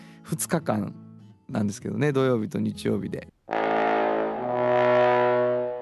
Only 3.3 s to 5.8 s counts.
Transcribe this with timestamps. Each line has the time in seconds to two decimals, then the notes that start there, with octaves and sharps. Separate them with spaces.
3.49 A1
4.38 B2